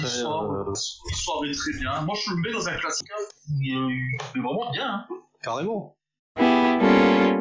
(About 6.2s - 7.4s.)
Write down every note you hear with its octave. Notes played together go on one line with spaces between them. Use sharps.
B3 E4 G4 G#4
G3 A#3 B3 C#4 F4 A4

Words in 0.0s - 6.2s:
L'histoire, euh, est très bien. Moi, je le mets dans un classique. hein. Il est il est vraiment bien. Hein. carrément.